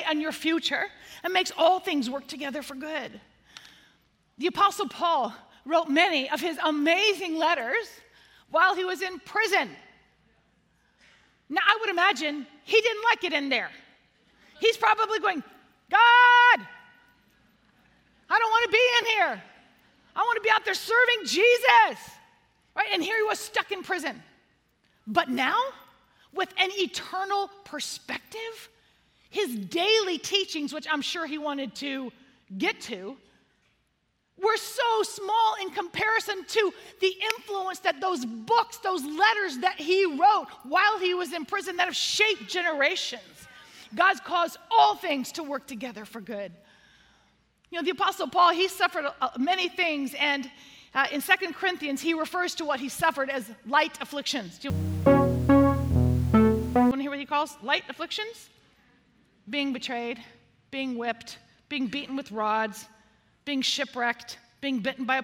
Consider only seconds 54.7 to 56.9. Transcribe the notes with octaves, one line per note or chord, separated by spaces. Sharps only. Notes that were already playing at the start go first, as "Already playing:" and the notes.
Already playing: F#2 D#3
E2 B2 C#4 C#5
C#4 C#5
E2 B2
A3 A4
B3